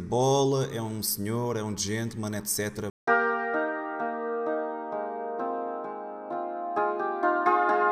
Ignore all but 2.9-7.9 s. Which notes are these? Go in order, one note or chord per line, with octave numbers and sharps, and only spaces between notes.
A#3 G4 A#4
D#4
A#3
D#4
G#3
C4 F4
G#3
C4 F4
G#3 F4 G#4
G4
D#4 F4
F4 G#4
G#3 F4 G#4